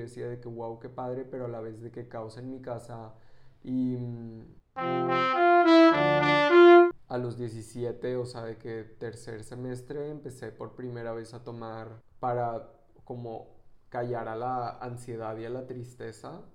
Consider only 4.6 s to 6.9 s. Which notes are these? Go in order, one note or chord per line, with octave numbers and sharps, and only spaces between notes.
F2 C3 F3 C4
C4
F4
E4
D2 D3 F3 D4
D4
F4